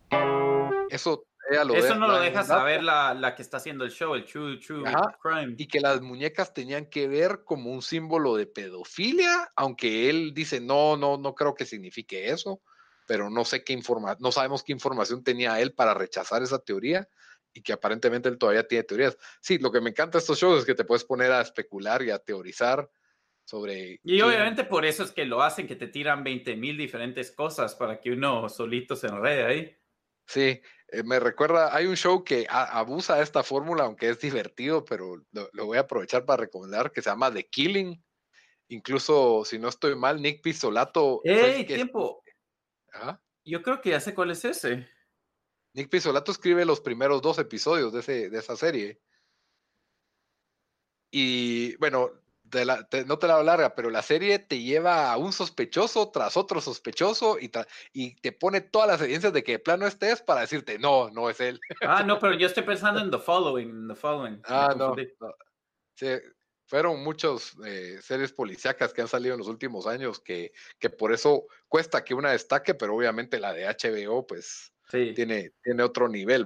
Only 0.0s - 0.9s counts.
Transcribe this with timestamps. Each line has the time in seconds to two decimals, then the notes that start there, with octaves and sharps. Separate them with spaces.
0.12 C#3 E3 D5
0.24 G#4
0.69 G4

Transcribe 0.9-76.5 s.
Eso, Eso no lo deja saber la, la, que está haciendo el show, el True, true Crime. Y que las muñecas tenían que ver como un símbolo de pedofilia, aunque él dice, no, no, no creo que signifique eso, pero no sé qué información, no sabemos qué información tenía él para rechazar esa teoría y que aparentemente él todavía tiene teorías. Sí, lo que me encanta de estos shows es que te puedes poner a especular y a teorizar sobre... Y obviamente por eso es que lo hacen, que te tiran 20 mil diferentes cosas para que uno solito se enrede ahí. Sí, eh, me recuerda, hay un show que abusa de esta fórmula, aunque es divertido, pero lo, voy a aprovechar para recomendar, que se llama The Killing. Incluso, si no estoy mal, Nick Pisolato... ¡Ey, tiempo! Yo creo que ya sé cuál es ese. Nick Pisolato escribe los primeros dos episodios de, ese, de esa serie. Y bueno, no te la larga, pero la serie te lleva a un sospechoso tras otro sospechoso y, y te pone todas las evidencias de que de plano este es para decirte, no, no es él. Ah, no, pero yo estoy pensando en The Following. The following. Ah, no, Sí, fueron muchos eh, series policíacas que han salido en los últimos años que, que por eso cuesta que una destaque, pero obviamente la de HBO, pues tiene, tiene otro nivel,